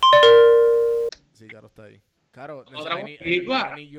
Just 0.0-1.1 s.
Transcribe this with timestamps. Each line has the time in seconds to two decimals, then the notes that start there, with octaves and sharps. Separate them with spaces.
0.03 C6
0.13 D5
0.23 A#4